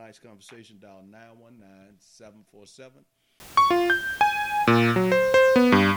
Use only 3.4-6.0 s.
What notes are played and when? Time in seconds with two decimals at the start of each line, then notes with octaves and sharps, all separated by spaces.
3.57 C#6
3.70 F4
3.90 G6
4.21 G#5
4.67 A#2
4.96 F#3
5.12 C5
5.34 C5
5.56 B3
5.72 G2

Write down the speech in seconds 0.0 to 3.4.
nice conversation, dial 919 747